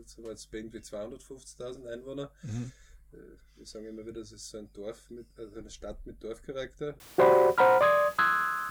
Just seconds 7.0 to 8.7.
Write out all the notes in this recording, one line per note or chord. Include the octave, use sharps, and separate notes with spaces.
F#4 G4 C5 D5 F#5 B5
C5 F#5 A#5 B5 F6
D5 C6 D#6 G#6
C6 D#6 E6 F#6 G#6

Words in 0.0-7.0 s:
Jetzt haben wir jetzt irgendwie 250.000 Einwohner. Mhm. Äh, wir sagen immer wieder, das ist so ein Dorf mit, also eine Stadt mit Dorfcharakter,